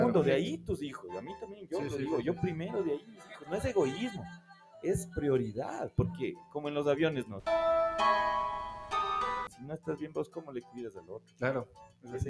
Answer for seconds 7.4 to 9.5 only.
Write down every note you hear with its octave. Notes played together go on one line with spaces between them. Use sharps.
E4 E5 A5
D#5 G#5 B5 C#6
G4 A4 D#6
B4